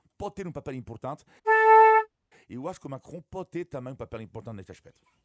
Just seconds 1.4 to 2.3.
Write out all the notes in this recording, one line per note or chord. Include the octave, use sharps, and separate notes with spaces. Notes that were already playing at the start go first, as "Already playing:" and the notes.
A4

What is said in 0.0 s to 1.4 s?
pode ter um papel importante.